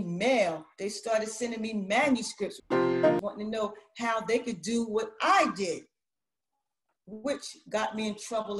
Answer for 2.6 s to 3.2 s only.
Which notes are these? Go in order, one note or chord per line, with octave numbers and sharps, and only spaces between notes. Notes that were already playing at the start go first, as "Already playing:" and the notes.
C3 F3 C4 G4
D3 F3 A#3 D#4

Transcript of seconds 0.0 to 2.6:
mail. They started sending me manuscripts,